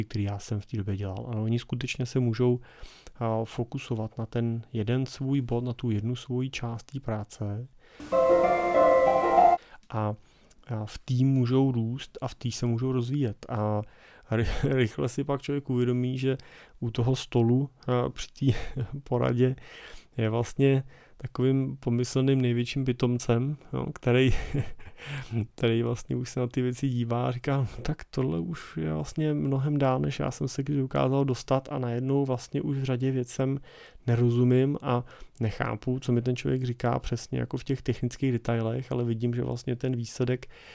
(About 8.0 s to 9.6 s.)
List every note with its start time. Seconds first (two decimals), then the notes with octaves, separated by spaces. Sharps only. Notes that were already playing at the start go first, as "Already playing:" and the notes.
Already playing: D4
8.12 C5 E5
8.28 F4 A#4
8.43 D5 F5
8.74 D4 C5 E5
9.06 E5 G5
9.22 F4 A#4
9.37 F5 A5